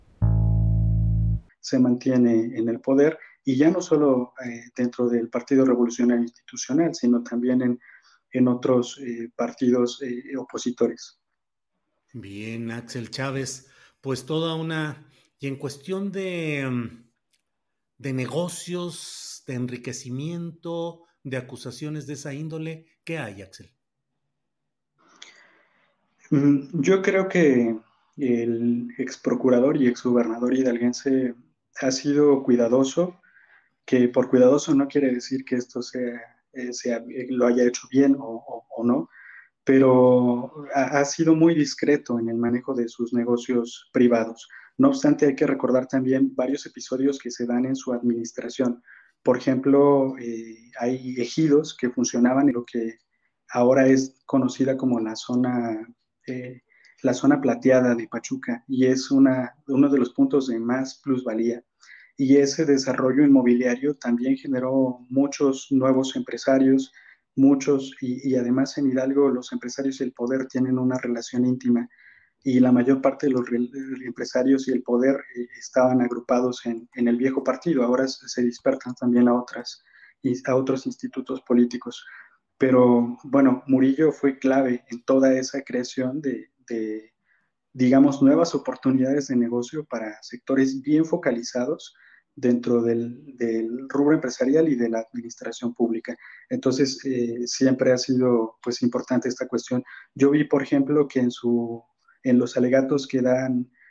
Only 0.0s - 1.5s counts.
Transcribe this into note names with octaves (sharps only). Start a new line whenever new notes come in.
A1